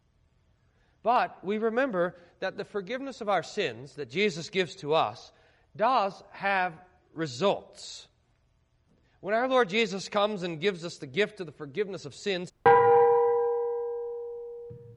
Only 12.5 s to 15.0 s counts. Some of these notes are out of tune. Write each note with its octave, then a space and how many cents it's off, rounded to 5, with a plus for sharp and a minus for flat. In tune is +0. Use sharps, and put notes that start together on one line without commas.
A#4 +30 G5 +35 B5 +0